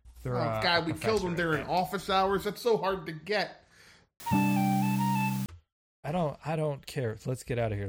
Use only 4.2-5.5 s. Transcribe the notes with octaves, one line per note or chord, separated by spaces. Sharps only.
A#5
C3 G3 A#3 D4 A5
G5
A5
A#5
A5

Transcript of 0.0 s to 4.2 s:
They're, oh uh, God, a we killed them professor. during office hours. That's so hard to get.